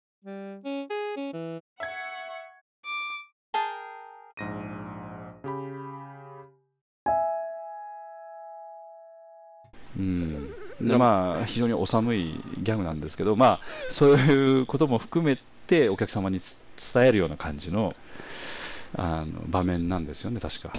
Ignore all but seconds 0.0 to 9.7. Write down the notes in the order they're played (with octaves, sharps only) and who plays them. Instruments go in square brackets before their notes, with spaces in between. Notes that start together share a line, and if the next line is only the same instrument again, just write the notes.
[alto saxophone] G3
C#4
G#4
C#4
E3
[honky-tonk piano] E5 G#6 [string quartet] F#5 C#6
[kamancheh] D6
[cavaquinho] G#4 A#4 G5 A5
[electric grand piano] A#1 G#2 A#6 D#7
C#3 G4 B5
[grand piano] E5 G#5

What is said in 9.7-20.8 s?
うん。でまあ非常にお寒いギャグなんですけどまあそういうことも含めてお客様につ伝えるような感じのあの場面なんですよね確か。